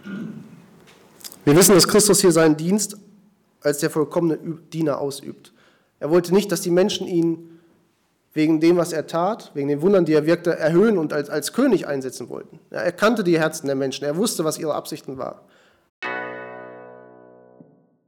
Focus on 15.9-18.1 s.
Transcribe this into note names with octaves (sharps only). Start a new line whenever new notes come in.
B1 B2 B3 D#4 F#4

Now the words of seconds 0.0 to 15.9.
Wir wissen, dass Christus hier seinen Dienst als der vollkommene Diener ausübt. Er wollte nicht, dass die Menschen ihn wegen dem, was er tat, wegen den Wundern, die er wirkte, erhöhen und als, als König einsetzen wollten. Ja, er kannte die Herzen der Menschen, er wusste, was ihre Absichten waren.